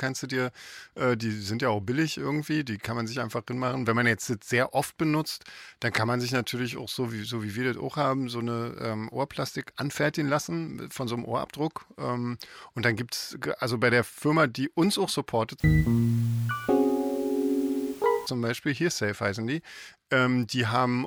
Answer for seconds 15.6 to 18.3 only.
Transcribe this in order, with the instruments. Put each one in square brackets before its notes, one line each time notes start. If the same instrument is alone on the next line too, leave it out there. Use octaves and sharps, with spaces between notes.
[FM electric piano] G#1 D#2 D#3 B6
A#2
D6 F#6
C4 C#4 F#4 G#4
G#4 A#4 B5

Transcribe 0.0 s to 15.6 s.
kannst du dir, äh, die sind ja auch billig irgendwie, die kann man sich einfach drin machen. Wenn man jetzt sehr oft benutzt, dann kann man sich natürlich auch so wie, so wie wir das auch haben, so eine ähm, Ohrplastik anfertigen lassen von so einem Ohrabdruck. Ähm, und dann gibt's also bei der Firma, die uns auch supportet,